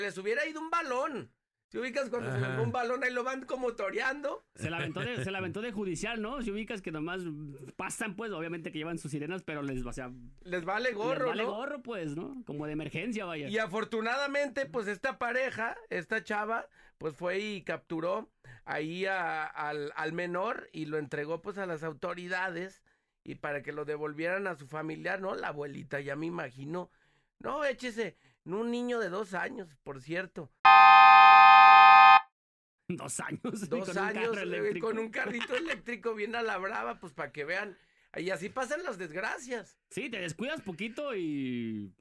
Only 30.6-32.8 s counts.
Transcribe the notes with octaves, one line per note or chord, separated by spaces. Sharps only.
G5 A5 C6 D#6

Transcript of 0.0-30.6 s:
les hubiera ido un balón. Si ubicas cuando se les Ajá. va un balón, ahí lo van como toreando. Se la, aventó de, se la aventó de judicial, ¿no? Si ubicas que nomás pasan, pues, obviamente que llevan sus sirenas, pero les, o sea, Les vale les gorro, vale ¿no? gorro, pues, ¿no? Como de emergencia, vaya. Y afortunadamente, pues esta pareja, esta chava, pues fue y capturó ahí a- al, al menor y lo entregó pues a las autoridades y para que lo devolvieran a su familiar, ¿no? La abuelita, ya me imagino. No, échese, un niño de dos años, por cierto.